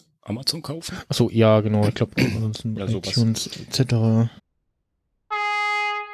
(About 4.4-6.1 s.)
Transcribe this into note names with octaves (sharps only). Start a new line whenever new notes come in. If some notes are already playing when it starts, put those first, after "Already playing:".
G#4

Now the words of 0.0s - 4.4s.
Amazon kaufen. Achso, ja, genau, ich glaube, ansonsten Ja, iTunes etc.